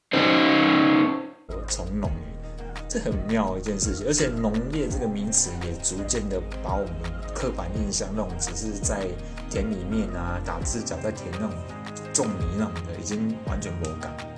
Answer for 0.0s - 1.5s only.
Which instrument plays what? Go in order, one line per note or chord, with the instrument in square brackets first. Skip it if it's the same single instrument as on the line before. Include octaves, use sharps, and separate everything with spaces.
[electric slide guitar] C#4 D#4 C5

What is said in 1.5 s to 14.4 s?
从农，这很妙一件事情。而且农业这个名词也逐渐的把我们刻板印象那种只是在田里面啊打赤脚在田那种种泥那种的，已经完全不改。